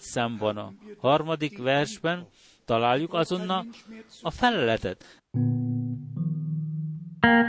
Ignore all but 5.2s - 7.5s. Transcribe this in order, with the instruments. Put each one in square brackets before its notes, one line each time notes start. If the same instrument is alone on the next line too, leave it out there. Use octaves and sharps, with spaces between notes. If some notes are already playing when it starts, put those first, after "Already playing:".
[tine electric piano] A#2 D3 B3
D#3 F3
[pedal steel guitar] A#3 [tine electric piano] A#4 G5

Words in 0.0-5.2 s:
számban a harmadik versben, találjuk azonnal a feleletet.